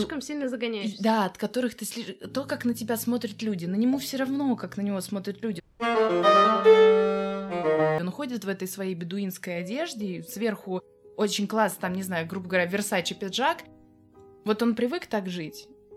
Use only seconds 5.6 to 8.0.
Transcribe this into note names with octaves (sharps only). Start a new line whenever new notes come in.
A#3
A3
F3
G3 D#5
G3
A3
G3
A4
F3
D#3
D#3